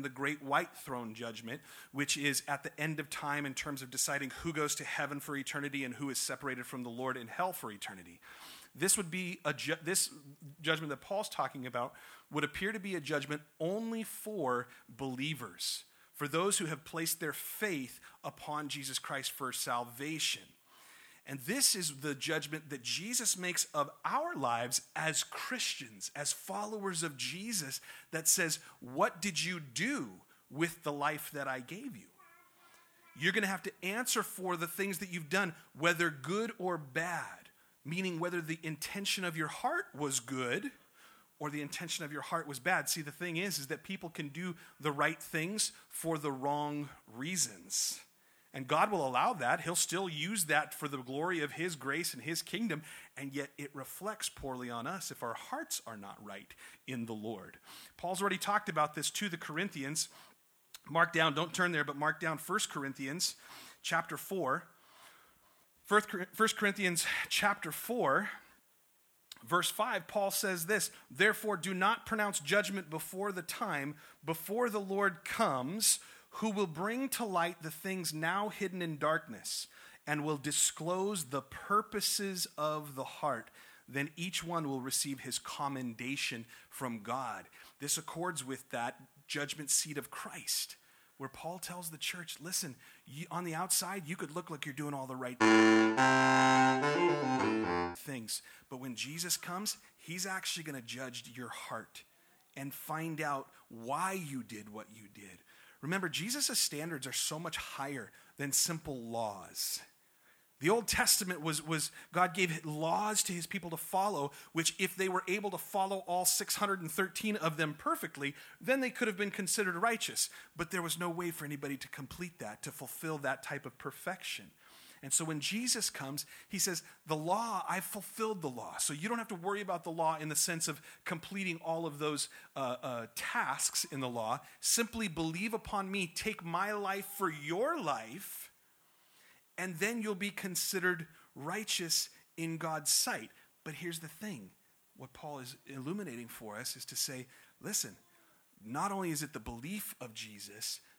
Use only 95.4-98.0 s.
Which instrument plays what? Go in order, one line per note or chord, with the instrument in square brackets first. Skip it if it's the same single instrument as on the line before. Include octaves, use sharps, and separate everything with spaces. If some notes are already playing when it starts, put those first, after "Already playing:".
Already playing: [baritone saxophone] A2
C3
D3
F3
D3
C3
G2
A2
F2